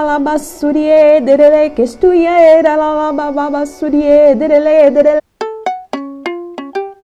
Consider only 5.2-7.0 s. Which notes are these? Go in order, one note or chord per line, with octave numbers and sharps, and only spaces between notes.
A4
F#5
C#4
F4
C#4
G4